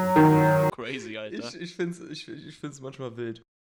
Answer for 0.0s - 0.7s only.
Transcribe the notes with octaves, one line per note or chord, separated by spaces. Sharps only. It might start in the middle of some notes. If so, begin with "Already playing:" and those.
Already playing: F#3
D#3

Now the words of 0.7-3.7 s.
crazy, Alter. Ich, ich find's, ich, ich find's manchmal wild.